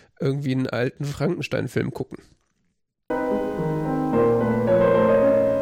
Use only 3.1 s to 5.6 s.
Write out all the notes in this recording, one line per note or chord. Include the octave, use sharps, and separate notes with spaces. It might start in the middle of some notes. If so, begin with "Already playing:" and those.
Already playing: C4 D#4 B4
G#3
D#3
C4
A#2 A#4 C5
A3 B4
F3 B4 C#5
A#4 C5
A3 A#4 C5
C#5 D#5
C#4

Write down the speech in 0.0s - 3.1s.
irgendwie einen alten Frankenstein-Film gucken.